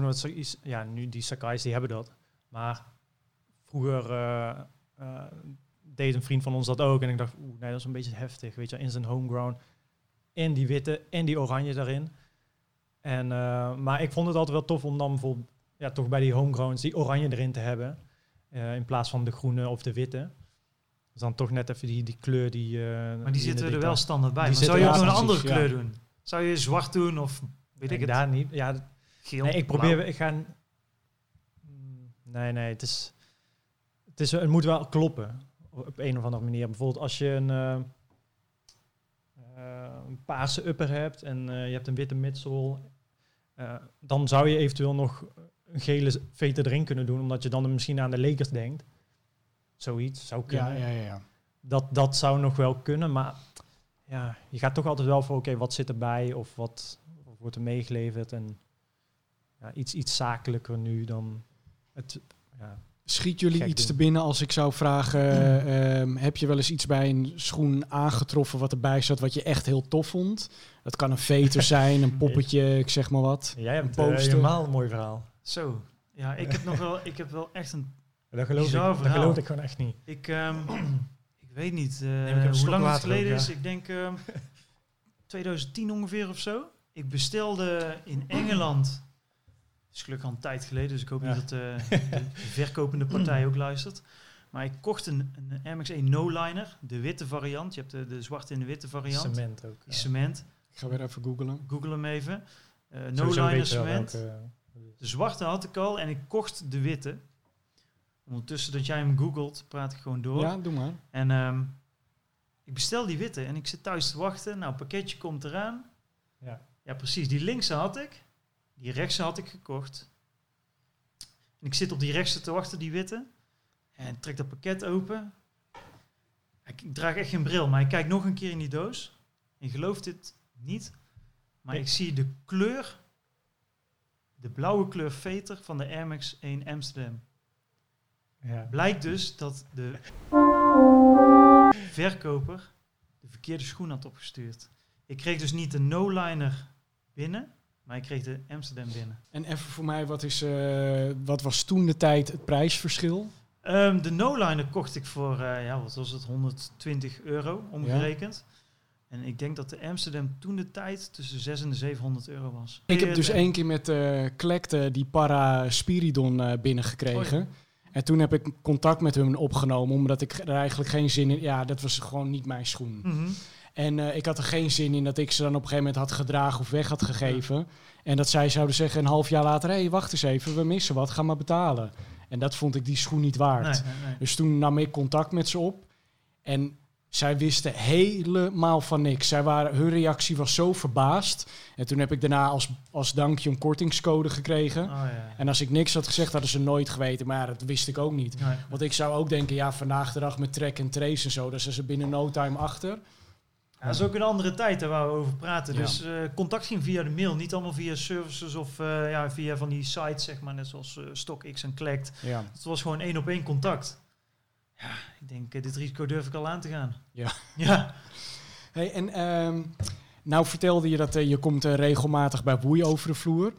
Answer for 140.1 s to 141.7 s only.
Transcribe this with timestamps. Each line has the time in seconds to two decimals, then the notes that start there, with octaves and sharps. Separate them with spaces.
140.33 D4 F4
140.75 C4
141.15 C#4 G4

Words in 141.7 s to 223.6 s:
verkoper de verkeerde schoen had opgestuurd. Ik kreeg dus niet de no-liner binnen, maar ik kreeg de Amsterdam binnen. En even voor mij, wat, is, eh, wat was toen de tijd het prijsverschil? Ehm, de no-liner kocht ik voor, eh, ja, wat was het, 120 euro omgerekend. En ik denk dat de Amsterdam toen de tijd tussen 600 en de 700 euro was. Ik heb dus één keer met eh Klekte die Paraspiridon eh binnengekregen. En toen heb ik contact met hem opgenomen, omdat ik er eigenlijk geen zin in... Ja, dat was gewoon niet mijn schoen. mhm. En eh, ik had er geen zin in dat ik ze dan op een gegeven moment had gedragen of weg had gegeven. En dat zij zouden zeggen een half jaar later... hé, hey, wacht eens even, we missen wat, ga maar betalen. En dat vond ik die schoen niet waard. Nee, nee, nee. Dus toen nam ik contact met ze op. En zij wisten helemaal van niks. Zij waren, hun reactie was zo verbaasd. En toen heb ik daarna als, als dankje een kortingscode gekregen. Oh, ja. En als ik niks had gezegd, hadden ze nooit geweten. Maar ja, dat wist ik ook niet. Nee. Want ik zou ook denken, ja, vandaag de dag met track en trace en zo... daar zijn ze binnen no time achter. Ja, dat is ook een andere tijd hè, waar we over praten. Ja. Dus eh, contact ging via de mail, niet allemaal via services of eh, ja, via van die sites, zeg maar, net zoals eh, StockX en Collect. Ja. Het was gewoon één op één contact. Ja, ik denk, eh, dit risico durf ik al aan te gaan. Ja. Ja, Hey, en ehm, nou vertelde je dat eh, je komt eh, regelmatig bij Woei over de vloer.